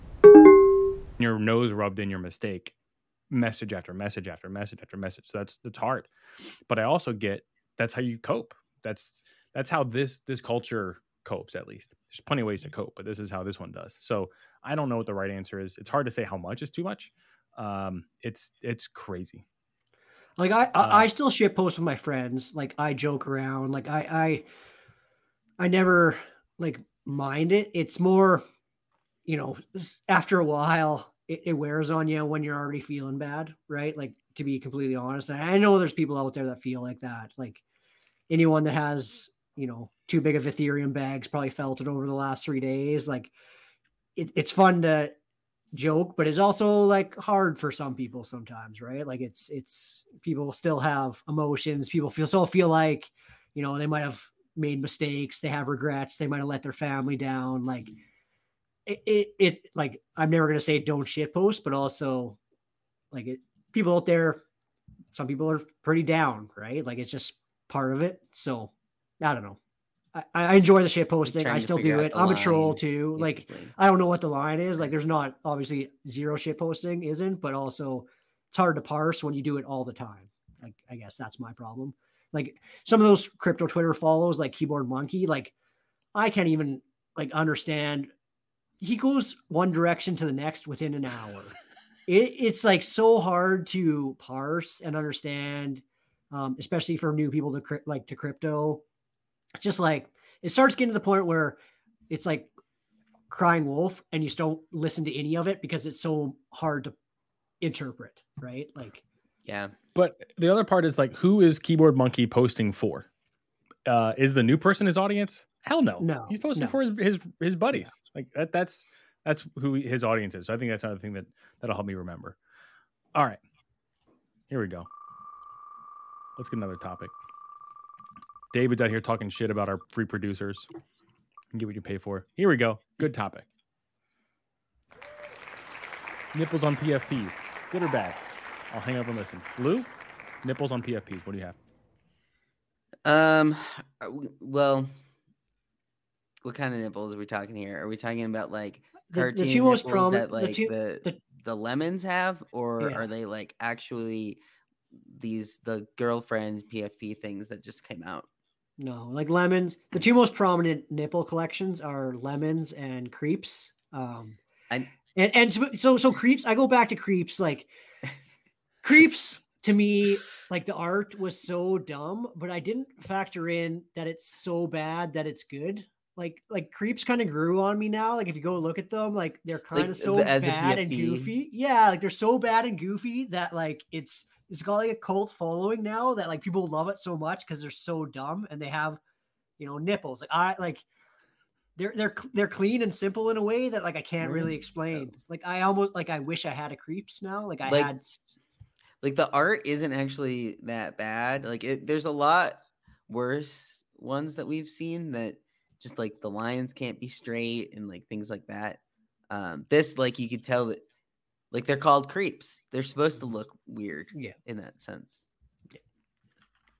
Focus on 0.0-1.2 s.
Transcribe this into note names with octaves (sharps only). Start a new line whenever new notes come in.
G#4
D#4
G4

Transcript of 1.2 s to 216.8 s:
your nose rubbed in your mistake, message after message after message after message. So that's that's hard. But I also get that's how you cope. That's that's how this this culture copes at least. There's plenty of ways to cope, but this is how this one does. So I don't know what the right answer is. It's hard to say how much is too much. Um, it's it's crazy. Like I, Uh, I, I still shit post with my friends. Like I joke around. Like I, I, I never like mind it. It's more, you know, after a while, it, it wears on you when you're already feeling bad, right? Like to be completely honest, and I know there's people out there that feel like that. Like anyone that has, you know, too big of Ethereum bags probably felt it over the last three days. Like it, it's fun to joke, but it's also like hard for some people sometimes, right? Like it's it's people still have emotions. People feel still feel like, you know, they might have made mistakes, they have regrets, they might have let their family down. Like it it, it like I'm never gonna say don't shit post, but also like it people out there, some people are pretty down, right? Like it's just part of it. So I don't know. I, I enjoy the shit posting. I still do it. I'm a troll line, too. Like. I don't know what the line is. Like, there's not obviously zero shit posting isn't, but also it's hard to parse when you do it all the time. Like, I guess that's my problem. Like some of those crypto Twitter follows, like Keyboard Monkey, like I can't even like understand. He goes one direction to the next within an hour. It, it's like so hard to parse and understand, um, especially for new people to like to crypto. It's just like it starts getting to the point where it's like crying wolf and you just don't listen to any of it because it's so hard to interpret right like yeah. But the other part is like, who is Keyboard Monkey posting for? Uh, is the new person his audience? Hell no. No, he's posting no. for his his, his buddies. Like that, that's that's who his audience is. So I think that's another thing that that'll help me remember. All right, here we go. Let's get another topic. David's out here talking shit about our free producers. You get what you pay for. Here we go. Good topic. Nipples on PFPs. Good or bad? I'll hang up and listen. Lou, nipples on PFPs. What do you have? Um. Well, what kind of nipples are we talking here? Are we talking about like the, cartoon the two most nipples prominent that like the two, the, the- the lemons have, or Yeah. are they like actually these the girlfriend PFP things that just came out? no like lemons the two most prominent nipple collections are lemons and Creepz um And- and and so so, so Creepz i go back to Creepz like Creepz to me like the art was so dumb but i didn't factor in that it's so bad that it's good. Like like Creepz kind of grew on me now. Like if you go look at them like they're kind Like, of so the- as bad and goofy. Yeah like they're so bad and goofy that like it's it's got like a cult following now that like people love it so much because they're so dumb and they have you know nipples. Like i like they're they're they're clean and simple in a way that like i can't really explain. Like i almost like i wish i had a Creepz now. Like i Like, had Like the art isn't actually that bad. Like it, there's a lot worse ones that we've seen that just like the lines can't be straight and like things like that. Um, this like you could tell that like they're called Creepz. They're supposed to look weird. Yeah. in that sense.